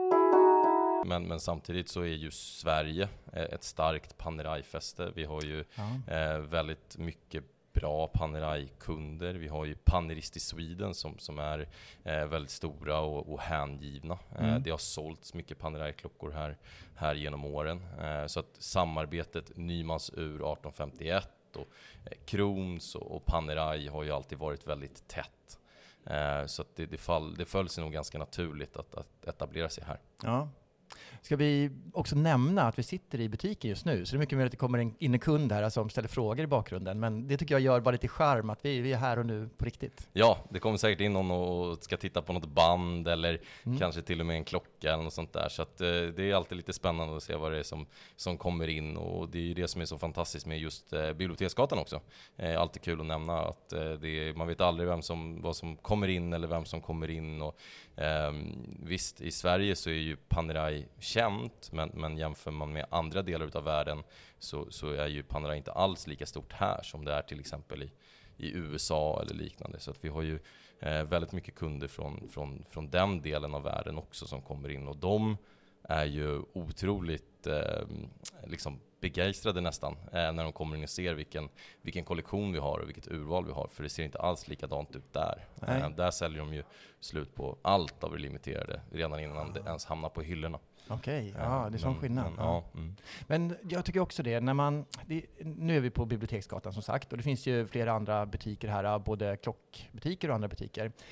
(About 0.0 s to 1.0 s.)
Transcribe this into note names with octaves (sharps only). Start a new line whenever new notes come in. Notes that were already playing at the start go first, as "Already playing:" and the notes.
Already playing: F#4
E4 G#4
D#4 F#4
E4